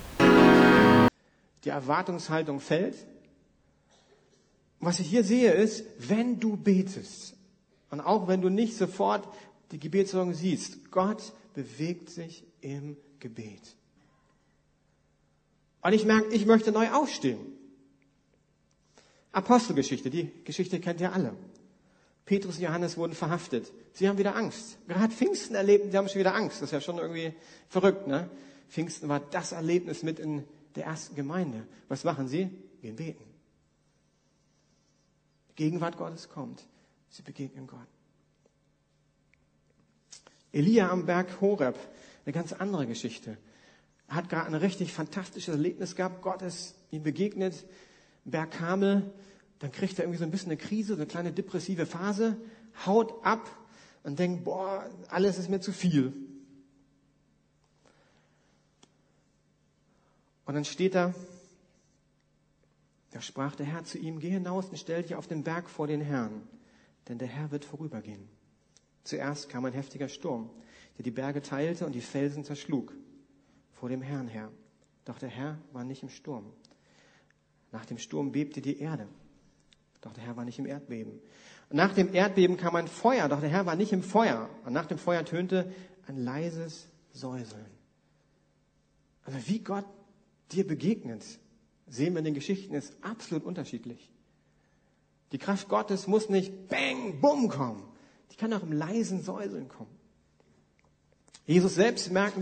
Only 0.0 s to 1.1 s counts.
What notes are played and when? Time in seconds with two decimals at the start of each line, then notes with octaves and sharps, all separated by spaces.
0.20 C#3 F#3 B3 C#4 E4
0.37 D#4 F#4
0.54 D#4
0.72 A2 G#3 B3